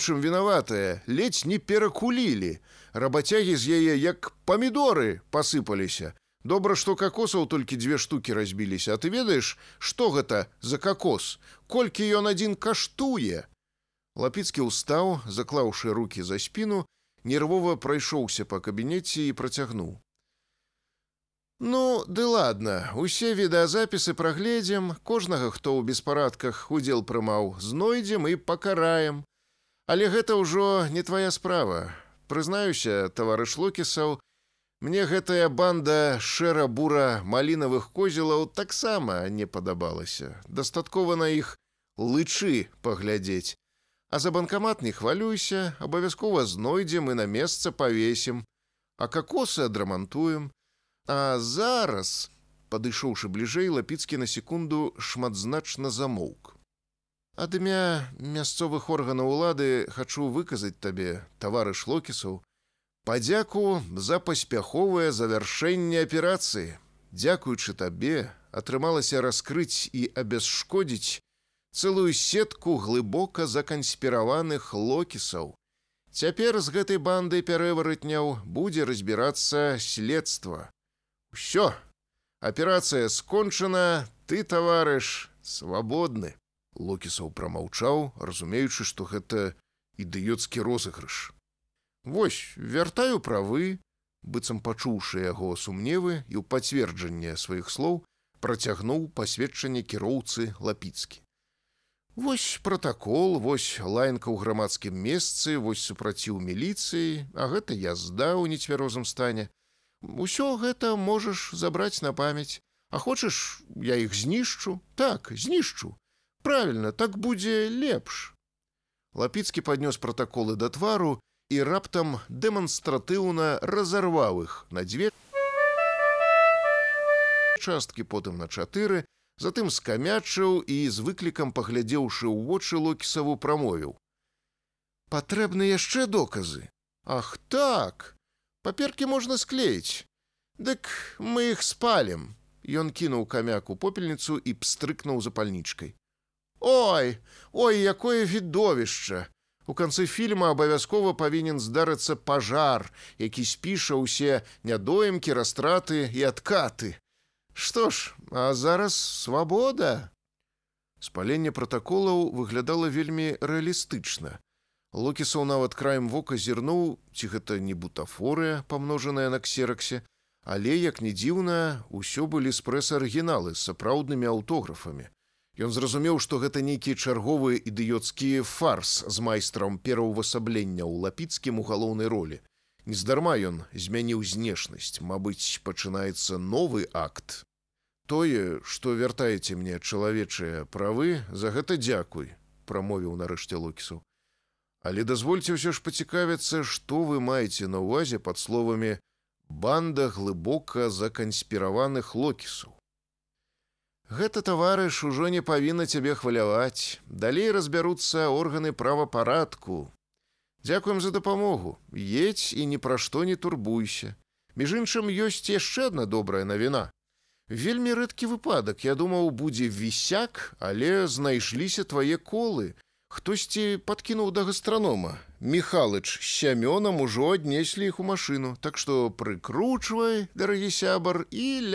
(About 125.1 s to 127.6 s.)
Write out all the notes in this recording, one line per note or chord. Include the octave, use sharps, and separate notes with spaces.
C#5
D5
E5
D5
E5
D5
D5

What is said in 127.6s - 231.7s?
часткі потым на чатыры затым скамячыў і з выклікам паглядзеўшы ў вочы локісаву прамовіў патрэбны яшчэ доказы? Ах так! Паперкі можна склеіць дык мы іх спалім Ён кінуў камяку попельніцу і пстрыкнуў запальнічкай Ой, ой, якое відовішча! У канцы фільма абавязкова павінен здарыцца пажар, які спіша ўсе нядоемкі, растраты і адкаты. Што ж, а зараз свабода. Спаленне пратаколаў выглядала вельмі рэалістычна. Локісаў нават краем вока зірнуў, ці гэта не бутафорыя, памножаная на ксераксе, але, як не дзіўна, усё былі спрэс-арыгіналы з сапраўднымі аўтографамі. Ён зразумеў, што гэта нейкі чарговы ідыёцкі фарс з майстрам пераўвасаблення ў лапіцкім у галоўнай ролі. Нездарма ён змяніў знешнасць, Мабыць, пачынаецца новы акт. Тое, што вяртаеце мне чалавечыя правы, за гэта дзякуй, прамовіў нарэшце локісу. Але дазвольце ўсё ж пацікавіцца, што вы маеце на ўвазе пад словамі банда глыбока заканспіраваных локісаў. Гэта таварыш ужо не павінна цябе хваляваць. Далей разбяруцца органы правапарадку. Дзякуем за дапамогу. Едзь і ні пра што не турбуйся. Між іншым ёсць яшчэ адна добрая навіна. Вельмі рэдкі выпадак, я думаў, будзе вісяк, але знайшліся твае колы. Хтосьці падкінуў да гастранома. Михалыч з сямёнам ужо аднеслі іх у машыну, Так што прыкручвай, дарагі сябар і